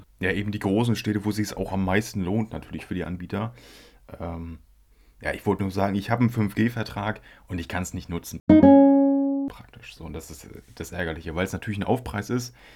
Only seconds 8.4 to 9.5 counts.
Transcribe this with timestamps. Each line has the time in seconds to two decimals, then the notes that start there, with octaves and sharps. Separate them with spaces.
8.49 D#4
8.63 C#4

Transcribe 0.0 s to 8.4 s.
Ja, eben die großen Städte, wo es sich auch am meisten lohnt, natürlich für die Anbieter. Ähm, ja, ich wollte nur sagen, ich habe einen 5G-Vertrag und ich kann es nicht nutzen